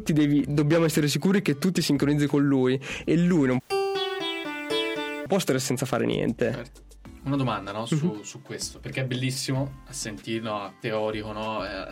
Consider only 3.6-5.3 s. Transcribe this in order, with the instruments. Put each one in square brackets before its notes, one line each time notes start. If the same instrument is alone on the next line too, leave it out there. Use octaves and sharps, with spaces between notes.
[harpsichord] G4
[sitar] F#4
E4
D4
[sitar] E4 [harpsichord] A4
[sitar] D4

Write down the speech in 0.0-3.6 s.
ti devi dobbiamo essere sicuri che tu ti sincronizzi con lui e lui non